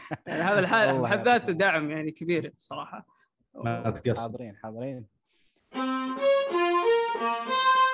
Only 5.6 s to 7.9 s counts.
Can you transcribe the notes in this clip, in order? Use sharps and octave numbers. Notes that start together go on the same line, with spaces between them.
C4
C#5
F4
A#4
A#3
C5